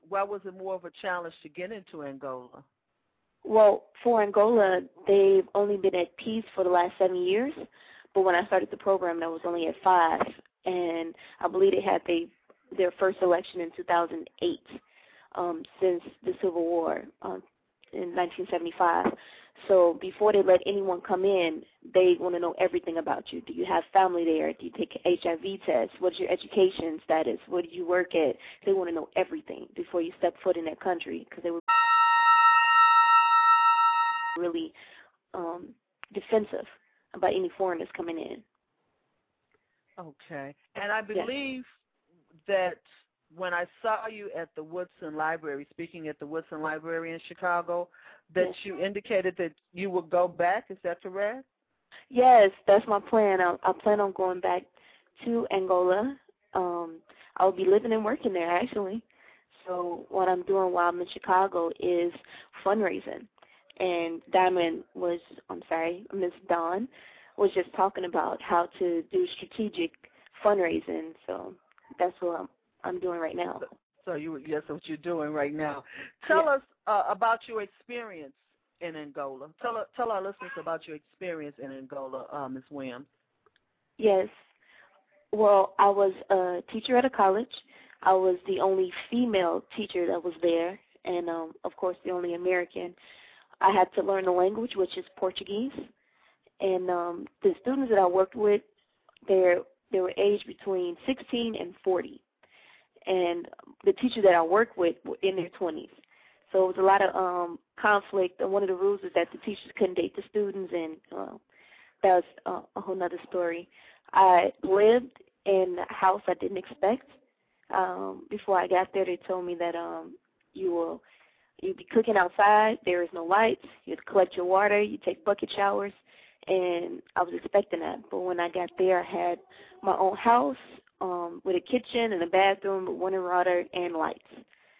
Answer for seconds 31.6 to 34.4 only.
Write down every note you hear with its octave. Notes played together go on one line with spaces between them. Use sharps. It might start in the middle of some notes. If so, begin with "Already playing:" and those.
A#5 E6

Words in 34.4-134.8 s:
really um, defensive about any foreigners coming in. Okay. And I believe yes. that when I saw you at the Woodson Library, speaking at the Woodson Library in Chicago, that you indicated that you would go back. Is that correct? Yes, that's my plan. I, I plan on going back to Angola. Um, I'll be living and working there actually. So what I'm doing while I'm in Chicago is fundraising. And Diamond was, I'm sorry, Miss Dawn was just talking about how to do strategic fundraising. So that's what I'm I'm doing right now. So you yes, what you're doing right now. Tell yeah. us uh, about your experience in Angola. Tell tell our listeners about your experience in Angola, uh, Ms. Williams. Yes. Well, I was a teacher at a college. I was the only female teacher that was there, and um, of course, the only American. I had to learn the language, which is Portuguese, and um, the students that I worked with, they they were aged between 16 and 40 and the teacher that I work with were in their 20s. So it was a lot of um conflict. And one of the rules is that the teachers couldn't date the students, and uh, that was uh, a whole nother story. I lived in a house I didn't expect. Um, before I got there, they told me that um, you will you'd be cooking outside. There is no lights. You'd collect your water. You take bucket showers, and I was expecting that. But when I got there, I had my own house um, with a kitchen and a bathroom, with running water and lights.